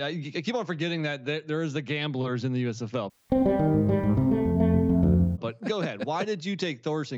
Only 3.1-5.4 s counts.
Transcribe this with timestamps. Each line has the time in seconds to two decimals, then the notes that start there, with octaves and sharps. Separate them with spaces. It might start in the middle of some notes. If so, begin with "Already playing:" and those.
3.32 C4
3.46 G3
3.59 D#3
3.74 G#2
3.89 G3
4.03 G#2
4.17 C3
4.31 A3
4.45 F2
4.60 A3
4.74 C3
4.89 F2
5.03 D2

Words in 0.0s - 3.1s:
I, I keep on forgetting that there, there is the gamblers in the USFL.